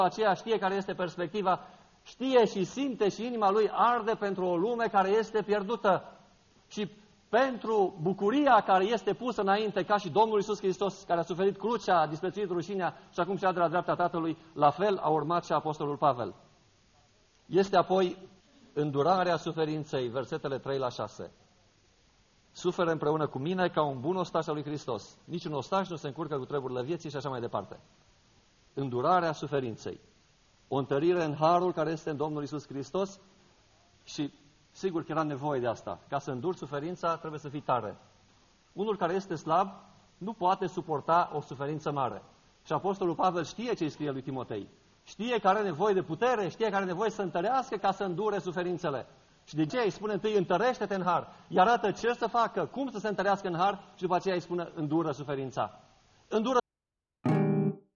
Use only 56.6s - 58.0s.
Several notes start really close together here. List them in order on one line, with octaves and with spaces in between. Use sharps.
B2 D#3 G#3 G3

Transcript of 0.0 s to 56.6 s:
aceea, știe care este perspectiva, știe și simte și inima lui arde pentru o lume care este pierdută. Și pentru bucuria care este pusă înainte, ca și Domnul Isus Hristos, care a suferit crucea, a disprețuit rușinea și acum cea de la dreapta Tatălui, la fel a urmat și Apostolul Pavel. Este apoi îndurarea suferinței, versetele 3 la 6. Suferă împreună cu mine ca un bun ostaș al lui Hristos. Niciun ostaș nu se încurcă cu treburile vieții și așa mai departe. Îndurarea suferinței. O întărire în harul care este în Domnul Isus Hristos și Sigur că era nevoie de asta. Ca să înduri suferința, trebuie să fii tare. Unul care este slab nu poate suporta o suferință mare. Și Apostolul Pavel știe ce îi scrie lui Timotei. Știe că are nevoie de putere, știe că are nevoie să întărească ca să îndure suferințele. Și de ce îi spune întâi, întărește-te în har. Îi arată ce să facă, cum să se întărească în har și după aceea îi spune, îndură suferința. Îndură